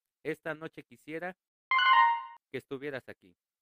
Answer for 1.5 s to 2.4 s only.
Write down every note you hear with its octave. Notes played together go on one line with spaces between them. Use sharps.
C6
F#6
C6
A#5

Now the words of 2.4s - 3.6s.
que estuvieras aquí.